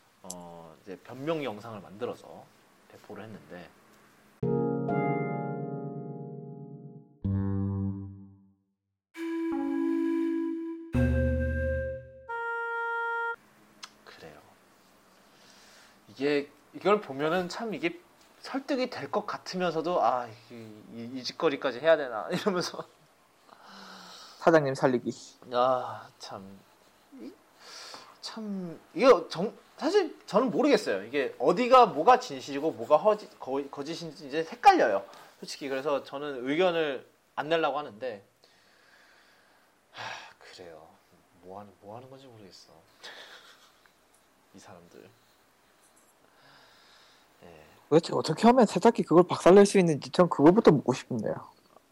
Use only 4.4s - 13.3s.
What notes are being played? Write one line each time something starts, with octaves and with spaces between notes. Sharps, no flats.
C#3 F3 A#3 G#4 A#4
D3 D#3 G3 G#4 D5 F5
G2
E4
C#4
D#2 B2 C5
A#4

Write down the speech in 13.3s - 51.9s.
그래요. 이게 이걸 보면은 참 이게 설득이 될 것 같으면서도 아, 이, 이, 이 짓거리까지 해야 되나 이러면서 사장님 살리기. 아, 참. 이- 참 이거 정 사실 저는 모르겠어요. 이게 어디가 뭐가 진실이고 뭐가 허지, 거, 거짓인지 이제 헷갈려요. 솔직히 그래서 저는 의견을 안 내려고 하는데 하, 그래요. 뭐 하는 뭐 하는 건지 모르겠어. 이 사람들. 예. 도대체 어떻게 하면 세탁기 그걸 박살낼 수 있는지 전 그거부터 묻고 싶은데요.